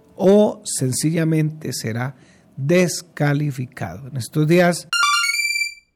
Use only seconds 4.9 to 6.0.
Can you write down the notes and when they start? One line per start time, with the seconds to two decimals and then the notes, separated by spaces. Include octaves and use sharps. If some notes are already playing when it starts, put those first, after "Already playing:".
4.93 F6
5.03 D6
5.13 F6
5.23 C#7
5.33 D7